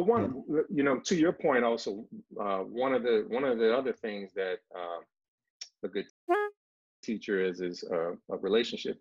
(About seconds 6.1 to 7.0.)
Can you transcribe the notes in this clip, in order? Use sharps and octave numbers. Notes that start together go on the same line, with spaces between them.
F4
G#4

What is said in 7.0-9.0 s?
teacher is is a, a, relationship